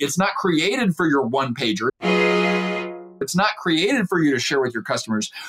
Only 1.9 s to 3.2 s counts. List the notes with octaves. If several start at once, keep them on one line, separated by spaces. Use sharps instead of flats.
F#3 F4 G#4 B4 D#5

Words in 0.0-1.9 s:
It's not created for your one pager.